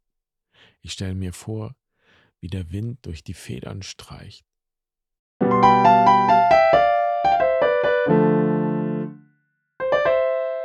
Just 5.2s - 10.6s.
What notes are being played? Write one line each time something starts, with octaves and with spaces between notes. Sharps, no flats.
B2 G3 B3
C6
G5 B5
F5 A5
G5 B5
F5 A5
E5 G5
D5 F5
G5
F5
C5 E5
B4 D5
B4 D5
D3 F3 A3
C5
D5
C5 E5